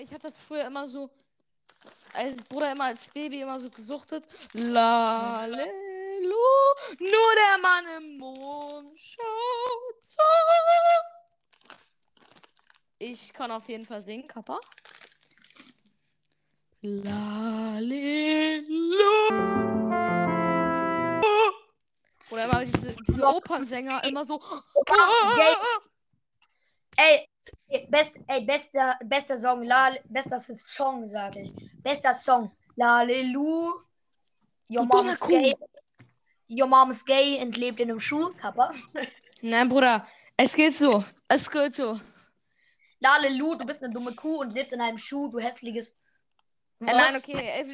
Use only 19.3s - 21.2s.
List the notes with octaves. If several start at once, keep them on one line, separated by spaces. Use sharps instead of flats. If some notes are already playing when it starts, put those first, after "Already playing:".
Already playing: A3 G4
F#3
A2
A2
A3 F4
F3
C#3 E4
C4
C4
G3
B2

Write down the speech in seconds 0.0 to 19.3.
ich hatte das früher immer so, als Bruder immer als Baby immer so gesuchtet. Lalelu, nur der Mann im Mond schaut zu. Ich kann auf jeden Fall singen, Kappa. Lalelu.